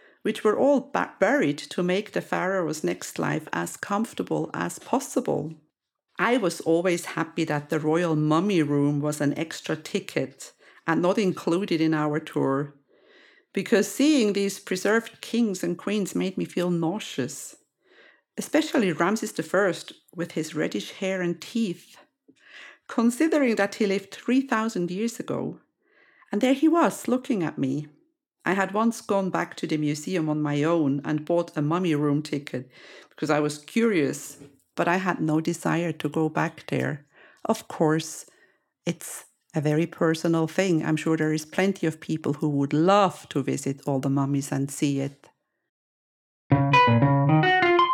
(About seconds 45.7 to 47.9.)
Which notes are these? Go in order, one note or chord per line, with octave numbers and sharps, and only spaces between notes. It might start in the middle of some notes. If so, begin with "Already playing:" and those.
C#3
B4
A#2
C#3
D#3
F#4
F4
C6